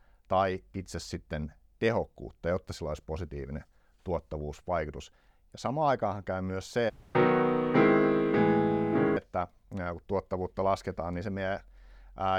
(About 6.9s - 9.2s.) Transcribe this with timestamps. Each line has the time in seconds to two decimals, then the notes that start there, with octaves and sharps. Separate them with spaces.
7.15 D#3 F#3 B3 D#4 F#4
7.74 D#3 G#3 C4 E4
8.33 A2 E3 G#3
8.93 D#3 G#3 C#4 E4